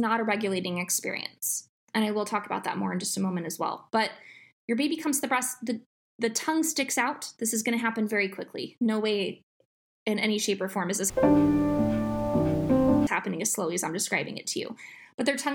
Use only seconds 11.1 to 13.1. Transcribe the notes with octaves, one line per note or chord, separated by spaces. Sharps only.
C5
G2 D#3 D4 D5
A2
F#2 D#3
C4
A2 D4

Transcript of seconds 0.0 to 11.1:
not a regulating experience. And I will talk about that more in just a moment as well. But your baby comes to the breast, the, the tongue sticks out. This is going to happen very quickly. No way in any shape or form is this